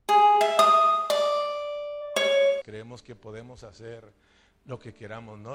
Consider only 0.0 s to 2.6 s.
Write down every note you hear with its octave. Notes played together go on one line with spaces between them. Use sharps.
G#4
E5
D#6
D5
C#5